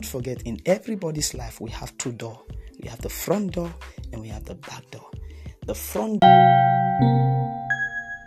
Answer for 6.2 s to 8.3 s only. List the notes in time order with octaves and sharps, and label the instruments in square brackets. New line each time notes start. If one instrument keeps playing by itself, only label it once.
[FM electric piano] C3 F#3 [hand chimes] F5 G5
[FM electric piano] C3 A#3
G#6